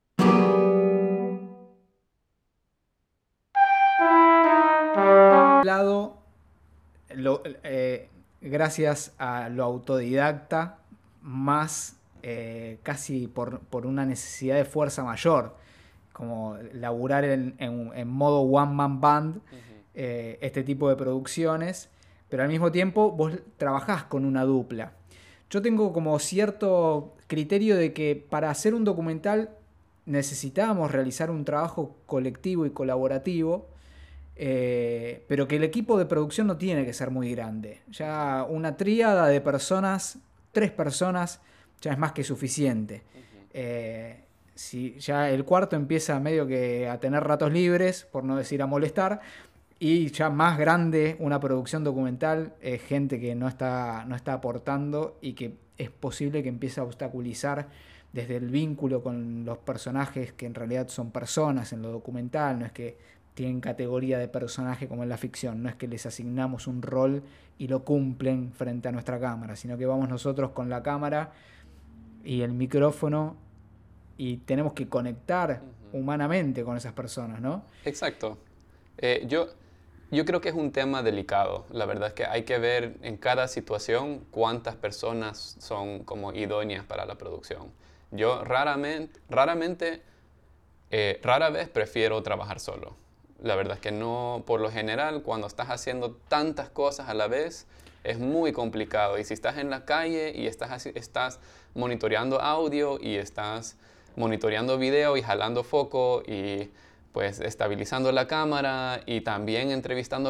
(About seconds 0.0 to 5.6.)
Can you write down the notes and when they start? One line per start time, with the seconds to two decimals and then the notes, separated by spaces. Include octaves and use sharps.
0.19 F#3 G3 A#3 B3 G4 G#4
3.56 G5
4.00 E4
4.44 D#4
4.96 G3
5.31 C#4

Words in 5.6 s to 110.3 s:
lado, eh, gracias a lo autodidacta, más eh, casi por, una necesidad de fuerza mayor, como laburar en, modo one man band, este tipo de producciones pero al mismo tiempo vos trabajás con una dupla. Yo tengo como cierto criterio de que para hacer un documental necesitábamos realizar un trabajo colectivo y colaborativo, eh, pero que el equipo de producción no tiene que ser muy grande. Ya una tríada de personas, tres personas, ya es más que suficiente. Eh, si ya el cuarto empieza medio que a tener ratos libres, por no decir a molestar, y ya más grande, una producción documental, es gente que no está, no está aportando y que es posible que empiece a obstaculizar desde el vínculo con los personajes que en realidad son personas en lo documental, no es que tienen categoría de personaje como en la ficción, no es que les asignamos un rol y lo cumplen frente a nuestra cámara, sino que vamos nosotros con la cámara y el micrófono y tenemos que conectar humanamente con esas personas, ¿no? Exacto. Eh, yo, yo creo que es un tema delicado. La verdad es que hay que ver en cada situación cuántas personas son como idóneas para la producción. Yo raramente, raramente, eh, rara vez prefiero trabajar solo. La verdad es que no, por lo general, cuando estás haciendo tantas cosas a la vez, es muy complicado. Y si estás en la calle y estás, estás monitoreando audio y estás monitoreando video y jalando foco y pues estabilizando la cámara y también entrevistando